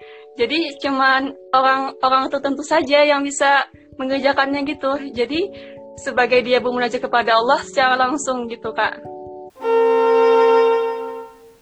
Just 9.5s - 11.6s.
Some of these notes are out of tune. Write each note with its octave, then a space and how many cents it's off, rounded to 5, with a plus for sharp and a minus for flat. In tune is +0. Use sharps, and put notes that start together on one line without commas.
C4 +0 A#4 -30